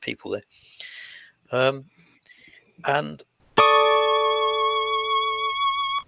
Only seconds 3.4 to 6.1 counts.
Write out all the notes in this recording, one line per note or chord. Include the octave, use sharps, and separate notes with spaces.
A4 D5 C#6 D#6